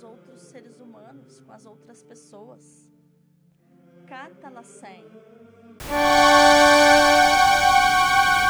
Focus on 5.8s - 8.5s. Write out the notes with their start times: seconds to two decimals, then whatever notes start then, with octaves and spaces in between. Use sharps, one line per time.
5.91 D4 F#5 G5 C#6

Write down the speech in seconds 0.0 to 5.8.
outros seres humanos, com as outras pessoas. Catalacém